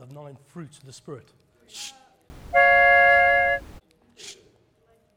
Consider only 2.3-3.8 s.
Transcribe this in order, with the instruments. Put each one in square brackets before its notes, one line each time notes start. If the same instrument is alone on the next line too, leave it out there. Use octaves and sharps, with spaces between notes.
[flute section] C#5 F5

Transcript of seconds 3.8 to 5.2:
Shh.